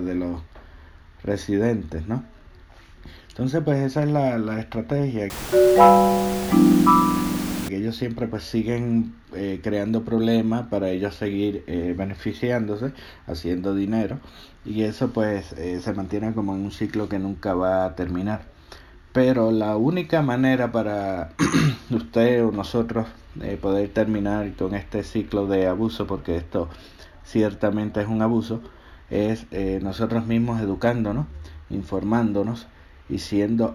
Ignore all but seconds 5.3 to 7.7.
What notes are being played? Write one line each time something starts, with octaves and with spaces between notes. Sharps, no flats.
F#4 D5
G3 B4 F5 G#5 B5 E6
F3 G3 G#3 B3 D4 E4
B5 D6 E6